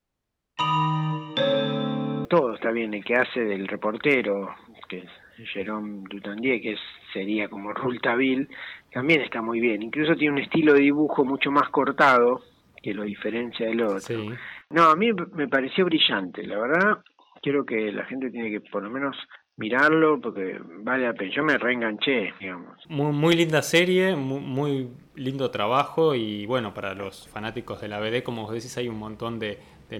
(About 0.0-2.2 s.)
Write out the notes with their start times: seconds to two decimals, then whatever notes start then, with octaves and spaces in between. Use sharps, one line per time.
0.59 D#3 D5 A#5 B5 D#6 F7
1.37 D3 A3 C4 C5 C#5